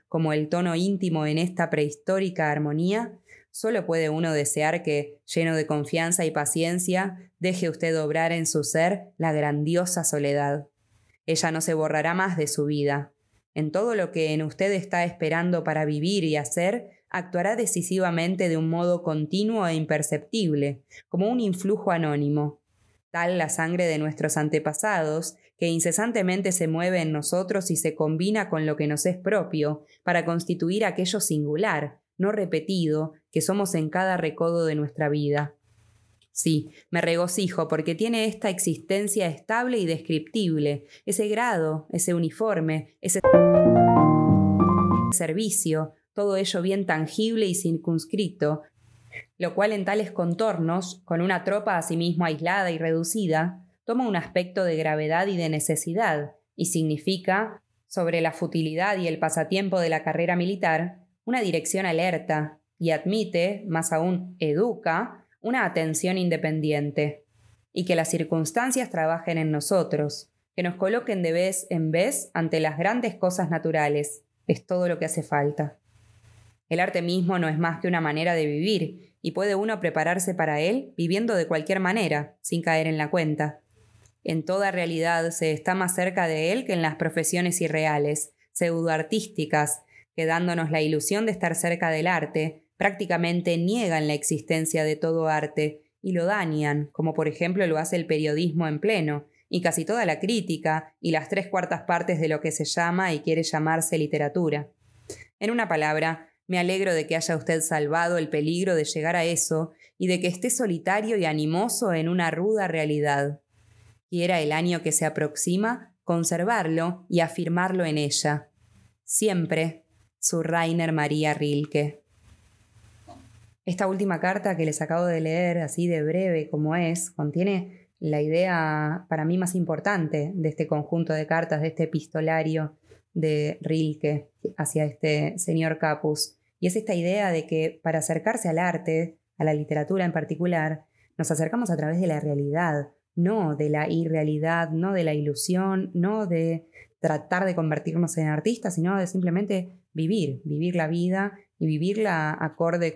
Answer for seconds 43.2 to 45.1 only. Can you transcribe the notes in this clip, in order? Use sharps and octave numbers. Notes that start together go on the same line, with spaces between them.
C5
F3 D5
D#5
A#2
F5
A#5
D#3 C6
G2
F3 D6
C6
D6
A#2 C6